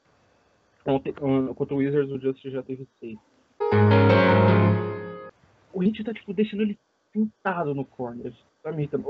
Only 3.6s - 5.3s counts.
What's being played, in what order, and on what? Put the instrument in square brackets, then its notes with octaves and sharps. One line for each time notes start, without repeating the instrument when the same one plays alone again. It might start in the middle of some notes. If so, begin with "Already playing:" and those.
Already playing: [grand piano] G#4 A#4
[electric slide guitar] G#2 [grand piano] G#4
[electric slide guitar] C#4 [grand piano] A#4
[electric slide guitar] F#3 [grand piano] C5
[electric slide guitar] G#2 [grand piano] A#4
[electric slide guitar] F3 [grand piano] G#4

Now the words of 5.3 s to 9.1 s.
O Hit tá, tipo, deixando ele pintado no corner. Tá me irritando.